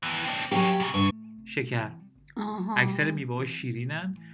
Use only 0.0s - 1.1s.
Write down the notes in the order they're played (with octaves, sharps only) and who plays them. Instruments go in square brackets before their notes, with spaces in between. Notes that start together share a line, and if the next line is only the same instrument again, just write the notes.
[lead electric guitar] D#2 E3
C4 D4
[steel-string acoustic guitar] F#3 G4 [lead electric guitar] A#3 C#4
[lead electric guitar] A#2 C#3
[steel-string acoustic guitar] G2 [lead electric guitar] C#3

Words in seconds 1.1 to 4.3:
شکر. آها. اکثر میوه ها شیرینن.